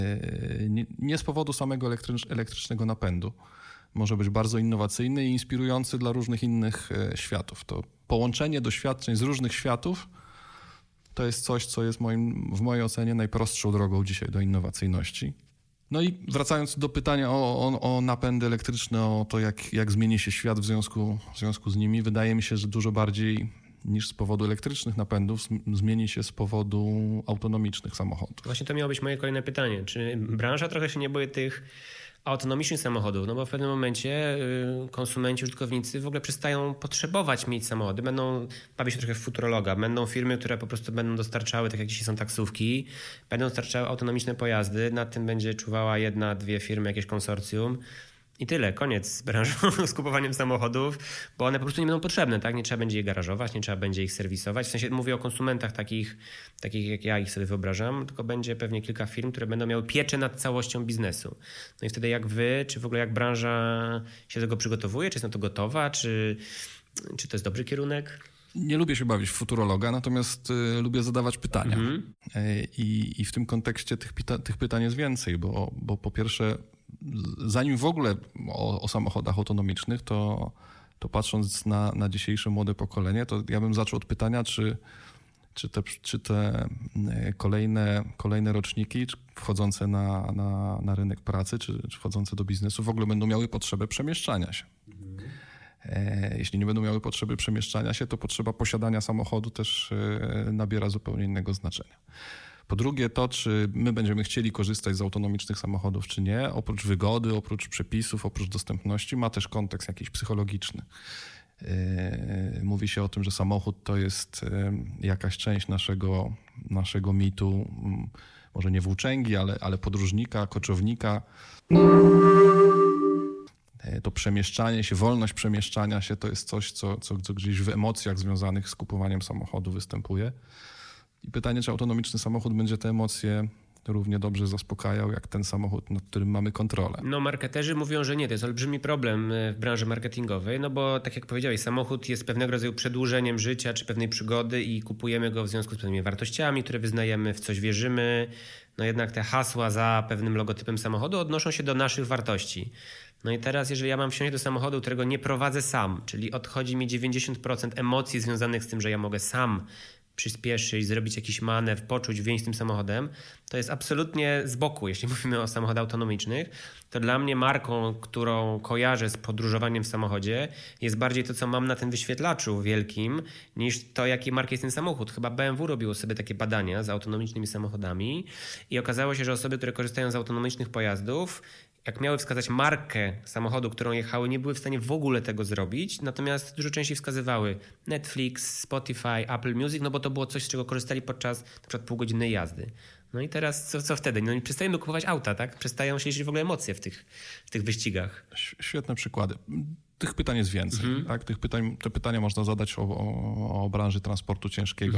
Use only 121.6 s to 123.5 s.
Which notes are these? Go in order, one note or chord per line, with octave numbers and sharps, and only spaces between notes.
E3 F3 D4 G4